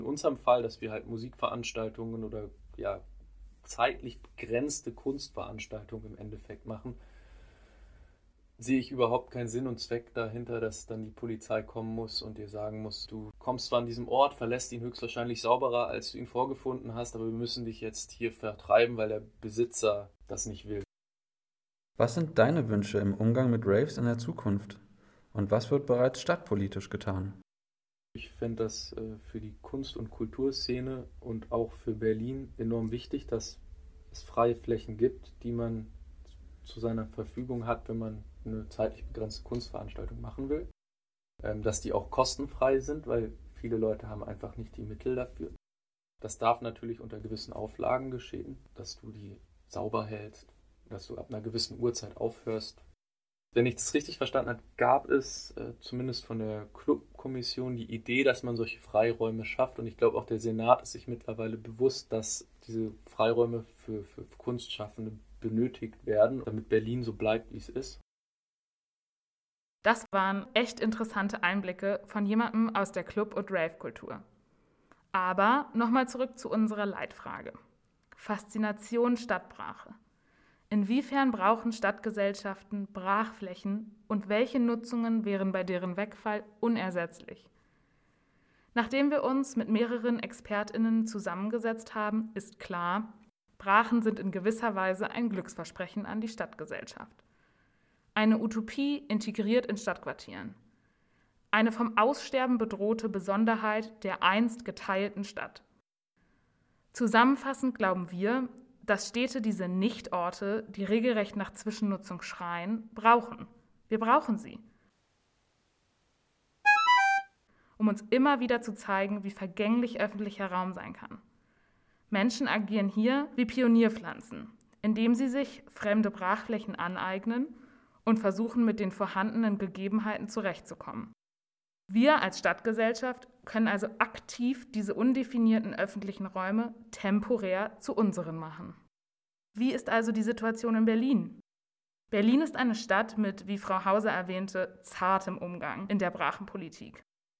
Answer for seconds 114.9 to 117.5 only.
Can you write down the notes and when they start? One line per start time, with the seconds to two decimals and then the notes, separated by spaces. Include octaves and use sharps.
116.66 G#5
116.76 E6
116.87 B5
116.97 G5